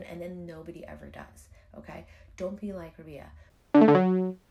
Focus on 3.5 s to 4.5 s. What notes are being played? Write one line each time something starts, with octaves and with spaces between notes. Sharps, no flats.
D3
A3
D3
F#3